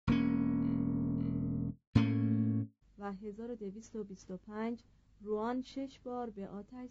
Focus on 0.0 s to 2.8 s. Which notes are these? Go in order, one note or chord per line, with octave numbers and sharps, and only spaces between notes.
E1 A#3 C#4
A2 A3 A#3 C#4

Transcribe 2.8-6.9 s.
و 1225 روان شش بار به آتش